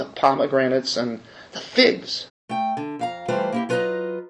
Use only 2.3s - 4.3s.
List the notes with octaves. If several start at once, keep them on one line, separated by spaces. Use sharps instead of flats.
A3 G5
D3
F2 F5 A#5
E3 G3 A3 F4 B4 C5
A#3 E4 G4
F#3 F4 B4 C5 D#5 A#5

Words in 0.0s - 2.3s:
the pomegranates and the figs